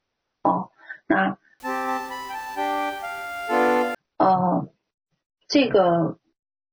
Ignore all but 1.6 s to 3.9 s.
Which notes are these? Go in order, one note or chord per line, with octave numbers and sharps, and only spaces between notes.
C4 G4 A5
A5
B5
G5
A5
D4 G4 G5
F5
B3 D4 F4 A4